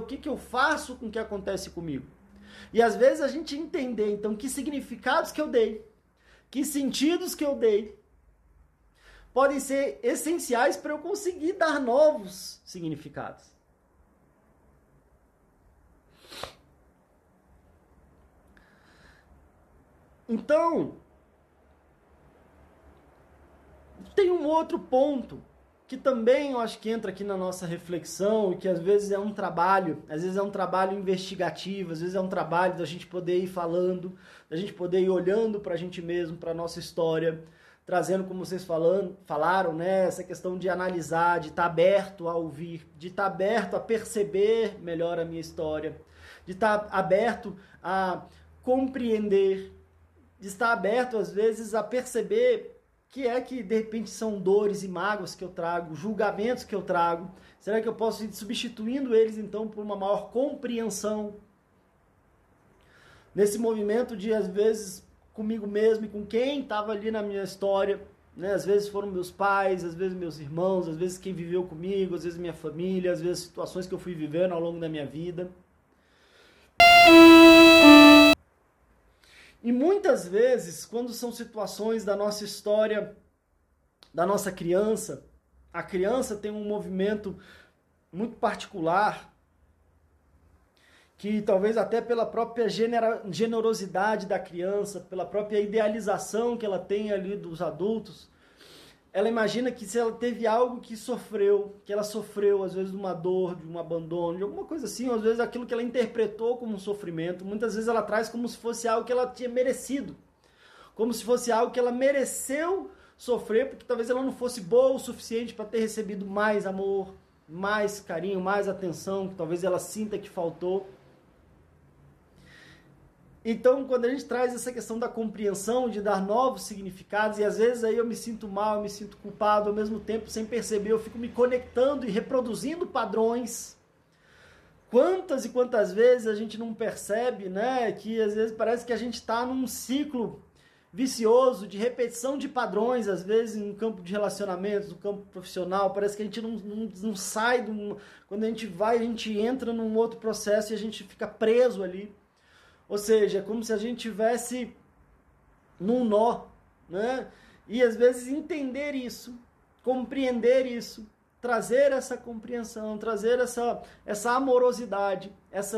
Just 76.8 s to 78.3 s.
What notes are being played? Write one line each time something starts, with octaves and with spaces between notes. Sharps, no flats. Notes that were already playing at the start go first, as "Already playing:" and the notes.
Already playing: F5
E4 E5
D4